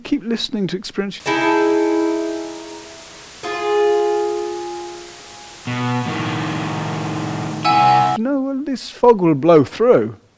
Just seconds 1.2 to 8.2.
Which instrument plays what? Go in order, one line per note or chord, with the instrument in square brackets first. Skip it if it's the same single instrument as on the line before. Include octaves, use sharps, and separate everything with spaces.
[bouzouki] D#4 E4 G#4 A5
F4 G#4
[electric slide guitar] B2
A2 D#3
[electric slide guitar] C3 E4 [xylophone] F#5 G#5 E6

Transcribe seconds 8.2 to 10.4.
you know, well, this fog will blow through.